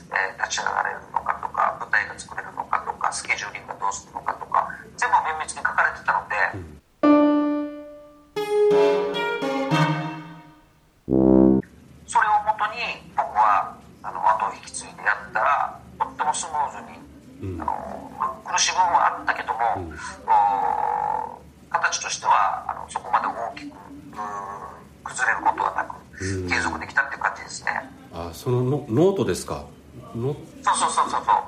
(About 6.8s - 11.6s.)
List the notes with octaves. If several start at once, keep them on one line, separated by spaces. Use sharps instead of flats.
D4
G#4
F#2
A#4
C4
D3
C2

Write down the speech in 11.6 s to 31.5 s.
それをもとに僕はあの後を引き継いでやったらとってもスムーズに、うんあの苦しい部分はあったけども、お形としてはあのそこまで大きくうー崩れることはなく、うん継続できたっていう感じですね。あそのノノートですか？ノそうそうそうそうそ